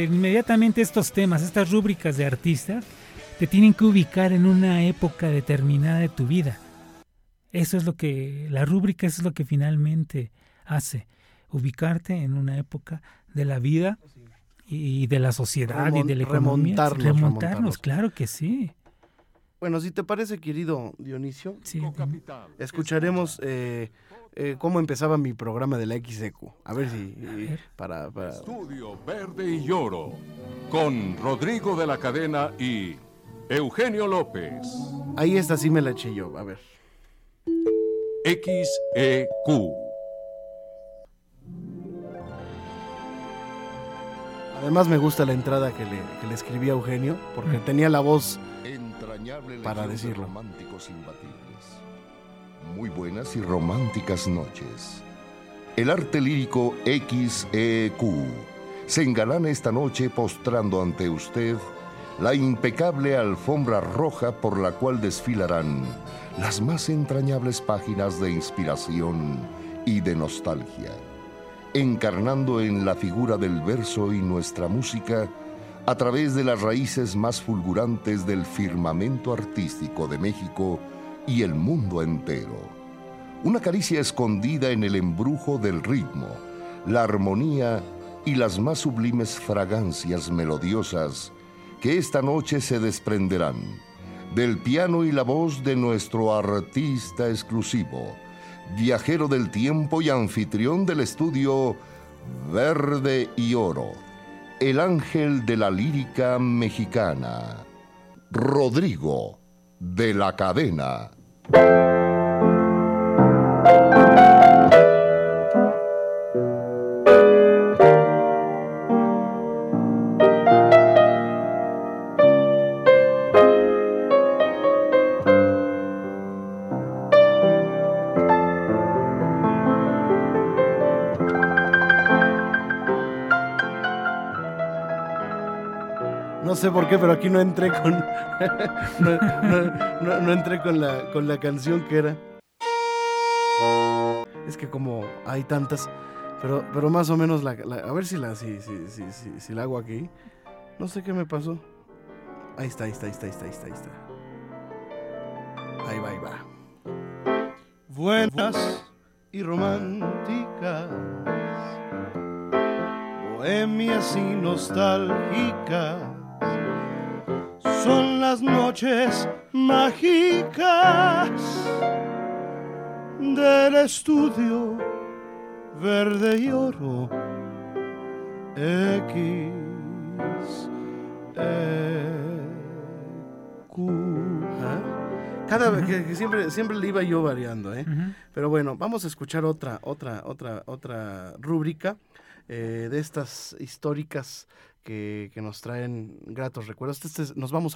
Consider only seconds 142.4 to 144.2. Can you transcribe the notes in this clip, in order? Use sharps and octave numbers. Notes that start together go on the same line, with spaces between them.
A#4
A#2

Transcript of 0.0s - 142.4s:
inmediatamente estos temas, estas rúbricas de artistas, te tienen que ubicar en una época determinada de tu vida. Eso es lo que, la rúbrica eso es lo que finalmente hace, ubicarte en una época de la vida y de la sociedad y de la economía. remontarnos, remontarnos, remontarnos. claro que sí. Bueno, si te parece, querido Dionisio, sí. Escucharemos eh, eh, cómo empezaba mi programa de la XEQ. A ver si... A eh, ver. para, para- Estudio Verde y Oro. Con Rodrigo de la Cadena y Eugenio López. Ahí esta sí me la eché yo, a ver. XEQ. Además me gusta la entrada que le, que le escribí a Eugenio, porque Mm. tenía la voz... Entrañable Para de decirlo. románticos imbatibles. Muy buenas y románticas noches. El arte lírico XEQ se engalana esta noche postrando ante usted la impecable alfombra roja por la cual desfilarán las más entrañables páginas de inspiración y de nostalgia, encarnando en la figura del verso y nuestra música a través de las raíces más fulgurantes del firmamento artístico de México y el mundo entero. Una caricia escondida en el embrujo del ritmo, la armonía y las más sublimes fragancias melodiosas que esta noche se desprenderán del piano y la voz de nuestro artista exclusivo, viajero del tiempo y anfitrión del estudio Verde y Oro el ángel de la lírica mexicana, Rodrigo de la Cadena. Sé por qué, pero aquí no entré con... no, no- no- no entré con la, con la canción que era.